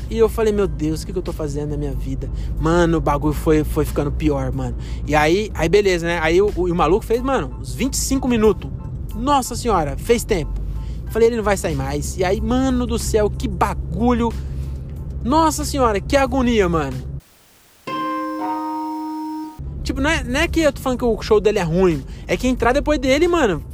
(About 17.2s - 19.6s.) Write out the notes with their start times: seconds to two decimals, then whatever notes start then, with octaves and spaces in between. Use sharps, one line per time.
17.87 D#4 C5
18.39 F#5 A#5 D#6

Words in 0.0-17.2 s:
e eu falei, meu Deus, o que, que eu tô fazendo na minha vida? Mano, o bagulho foi, foi ficando pior, mano. E aí, aí beleza, né? Aí o, o, o maluco fez, mano, uns 25 minutos. Nossa senhora, fez tempo. Falei, ele não vai sair mais. E aí, mano do céu, que bagulho nossa senhora, que agonia, mano.